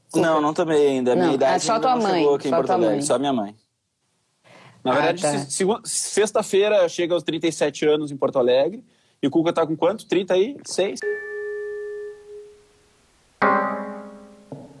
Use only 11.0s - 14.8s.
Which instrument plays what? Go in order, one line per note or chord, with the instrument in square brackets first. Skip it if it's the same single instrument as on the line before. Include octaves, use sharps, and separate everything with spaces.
[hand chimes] G#4 A6
[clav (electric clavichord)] G3 G#3 C4 C#4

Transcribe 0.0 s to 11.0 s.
Não, não tomei ainda. A minha Não, idade é só ainda tua não mãe, chegou aqui em só Porto tua Alegre, mãe. só minha mãe. Na Ah, verdade, tá. sexta-feira chega aos 37 anos em Porto Alegre. E o Cuca tá com quanto? 36?